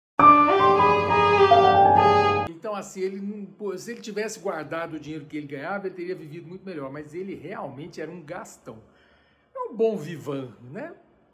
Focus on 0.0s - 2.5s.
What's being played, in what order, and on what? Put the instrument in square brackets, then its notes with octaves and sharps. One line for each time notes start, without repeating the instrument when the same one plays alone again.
[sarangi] D4 [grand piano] D6
[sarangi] G4
[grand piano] C6
[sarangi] G#4 [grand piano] B5
[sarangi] G#4 [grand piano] A#5
[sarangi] G4
[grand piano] F5
F#5
G5
G#5
[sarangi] G#4 [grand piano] A5